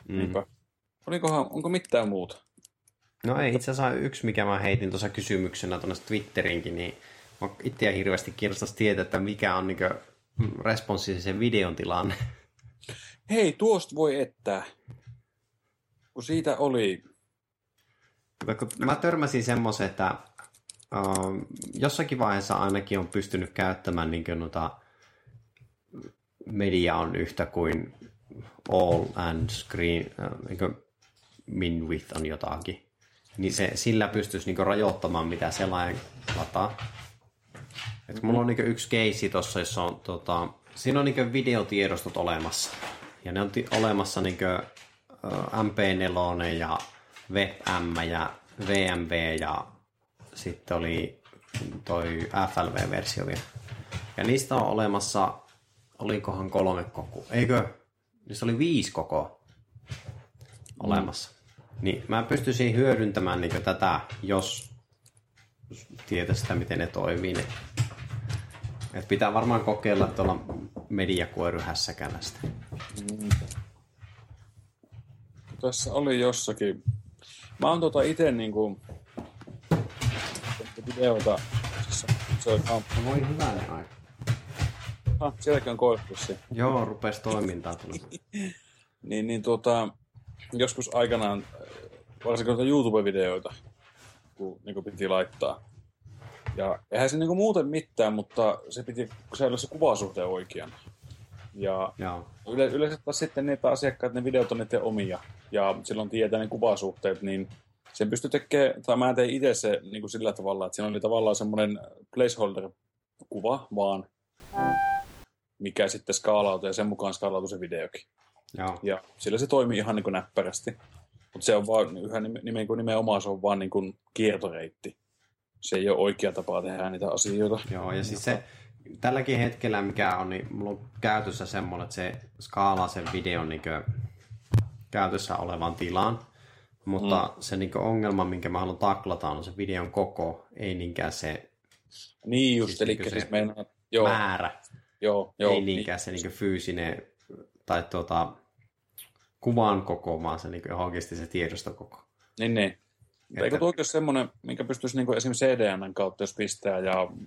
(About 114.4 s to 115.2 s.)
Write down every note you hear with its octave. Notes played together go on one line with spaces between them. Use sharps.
C2 C3 E3 G3 G5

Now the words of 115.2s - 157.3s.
mikä sitten skaalautui ja sen mukaan skaalautui se videokin. Joo. Ja sillä se toimii ihan niin kuin näppärästi. Mutta se on vaan yhä nimen kuin nimenomaan se on vaan niin kuin kiertoreitti. Se ei ole oikea tapa tehdä niitä asioita. Joo, ja siis se tälläkin hetkellä mikä on, niin mulla on käytössä semmoinen, että se skaalaa sen videon niin käytössä olevan tilaan. Mutta mm. se niin ongelma, minkä mä haluan taklata, on se videon koko, ei niinkään se... Niin just, siis, eli niin siis meinaa, joo. määrä. Joo, joo, ei niinkään niin. se niin fyysinen tai tuota, kuvan koko, vaan se niin oikeasti se tiedostokoko. Niin, niin. Että... Eikö tuo semmoinen, minkä pystyisi niin esimerkiksi CDN kautta, jos pistää ja